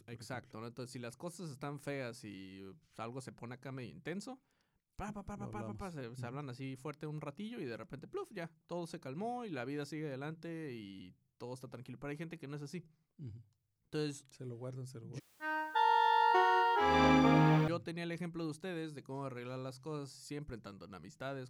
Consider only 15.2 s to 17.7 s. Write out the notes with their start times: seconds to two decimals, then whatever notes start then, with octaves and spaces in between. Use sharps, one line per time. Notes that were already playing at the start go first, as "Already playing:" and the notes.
15.41 D#4
15.76 A#4 A5
16.34 F#4
16.77 D#2 C4 E4 G#4 D6
17.23 D#3 A#3 G#4